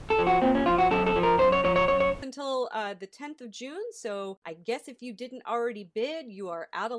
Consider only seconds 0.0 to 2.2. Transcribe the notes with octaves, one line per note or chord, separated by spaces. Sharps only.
A4
F3
F#4
A#2 C4
C#4
F3 F4
F#4
F#2 A4
A4
F3
A#4
F#2 C5
C#5
F3 C#5
C#5
F#2 C#5
C#5